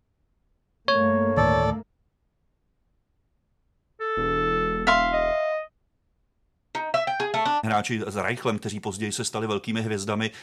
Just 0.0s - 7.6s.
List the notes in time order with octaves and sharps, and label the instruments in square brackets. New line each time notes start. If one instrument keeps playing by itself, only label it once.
[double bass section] G2 A3 A#3 [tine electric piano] C#5
[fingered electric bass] D2 A2 D#3 [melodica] A4 D5
[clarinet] A4
[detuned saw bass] E1
[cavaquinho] E5 F5 C6
[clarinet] D#5
[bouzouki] D#4
E5
G5
G#4
A3
D4